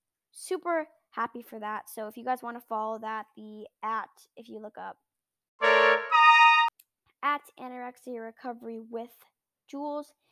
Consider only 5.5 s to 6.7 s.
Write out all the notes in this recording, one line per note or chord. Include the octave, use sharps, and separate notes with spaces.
A3 A4 A#4 C#5 D5 C6
A#5 D#6